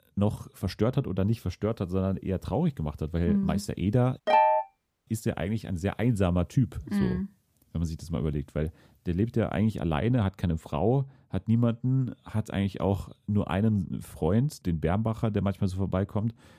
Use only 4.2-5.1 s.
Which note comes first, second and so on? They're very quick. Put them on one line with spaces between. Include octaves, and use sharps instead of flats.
D#5 G5 A5